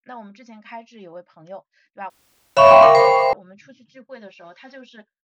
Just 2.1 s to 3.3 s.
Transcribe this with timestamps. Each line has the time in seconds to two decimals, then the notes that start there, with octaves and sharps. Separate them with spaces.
2.57 C#5 E5 F5 B5 C#6
2.71 G5 C6
2.82 A#4 G5 D6
2.95 C5